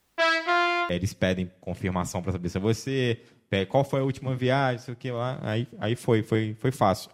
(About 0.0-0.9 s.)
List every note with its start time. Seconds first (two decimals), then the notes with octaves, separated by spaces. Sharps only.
0.17 E4
0.46 F4